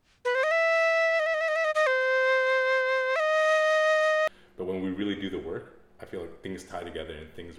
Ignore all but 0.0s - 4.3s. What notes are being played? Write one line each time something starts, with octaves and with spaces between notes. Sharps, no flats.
B4
C5
D#5
E5
D#5
E5
D#5
E5
D#5
E5
D#5
D#5
C5
E5
D#5